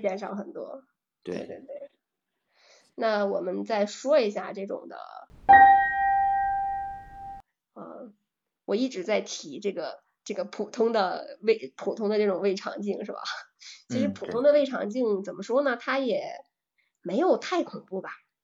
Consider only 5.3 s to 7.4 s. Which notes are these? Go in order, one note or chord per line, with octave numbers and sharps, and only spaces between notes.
G5 A#6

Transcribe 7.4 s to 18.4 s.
呃，我一直在提这个这个普通的胃普通的这种胃肠镜是吧？其实普通的胃肠镜怎么说呢？它也没有太恐怖吧，